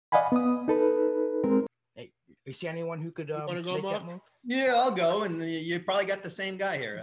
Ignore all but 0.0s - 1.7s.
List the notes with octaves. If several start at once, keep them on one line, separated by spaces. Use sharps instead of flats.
D5 D#5 F5 F#5 G#5 B5
B3 D#6
D#4 A4 B4
G#3 C4 A#4